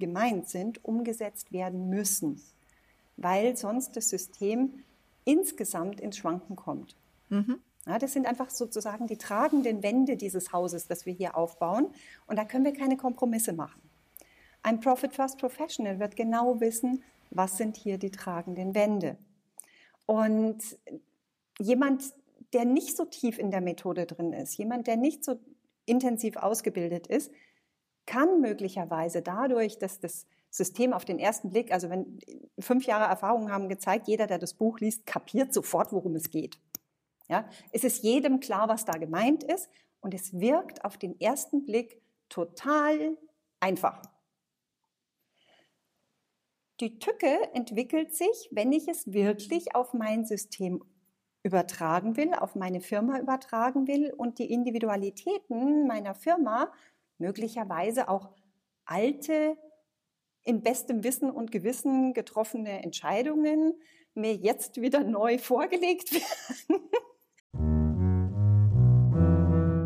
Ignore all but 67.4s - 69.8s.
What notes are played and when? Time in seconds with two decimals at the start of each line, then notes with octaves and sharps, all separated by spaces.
67.55 D#2
67.97 F#2
68.32 G#2
68.72 B1
69.13 F2 E3
69.50 E3